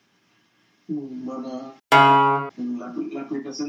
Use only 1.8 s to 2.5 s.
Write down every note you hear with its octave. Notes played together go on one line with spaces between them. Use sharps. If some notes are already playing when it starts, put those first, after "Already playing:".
C#3